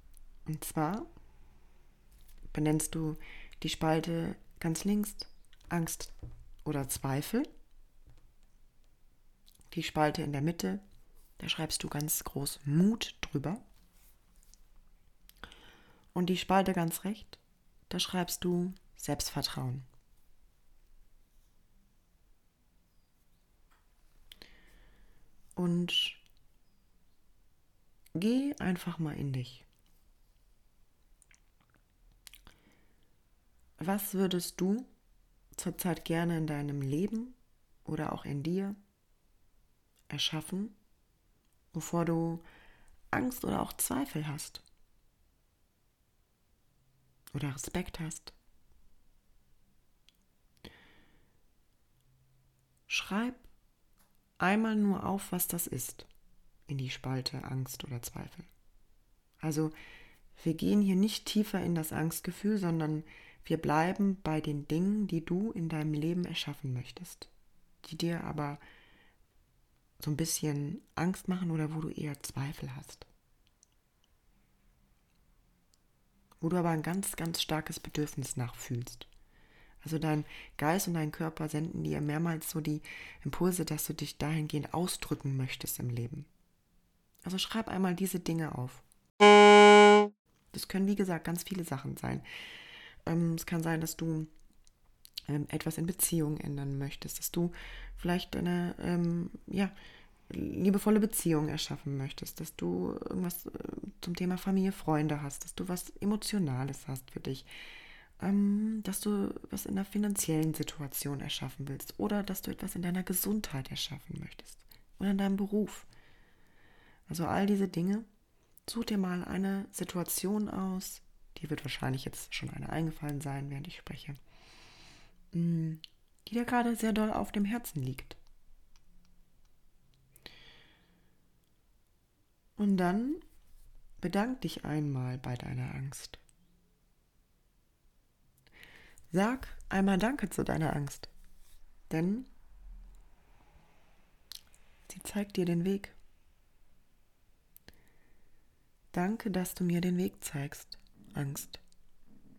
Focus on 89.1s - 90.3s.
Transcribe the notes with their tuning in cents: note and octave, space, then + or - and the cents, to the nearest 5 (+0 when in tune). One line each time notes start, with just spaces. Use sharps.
G#3 -5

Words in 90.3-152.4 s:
Das können, wie gesagt, ganz viele Sachen sein. Ähm, es kann sein, dass du ähm, etwas in Beziehungen ändern möchtest, dass du vielleicht eine, ähm, ja, liebevolle Beziehung erschaffen möchtest, dass du irgendwas äh, zum Thema Familie, Freunde hast, dass du was Emotionales hast für dich, ähm, dass du was in der finanziellen Situation erschaffen willst oder dass du etwas in deiner Gesundheit erschaffen möchtest oder in deinem Beruf. Also all diese Dinge. Such dir mal eine Situation aus. Dir wird wahrscheinlich jetzt schon eine eingefallen sein, während ich spreche. Mm, die dir gerade sehr doll auf dem Herzen liegt. Und dann bedank dich einmal bei deiner Angst. Sag einmal Danke zu deiner Angst, denn sie zeigt dir den Weg. Danke, dass du mir den Weg zeigst, Angst.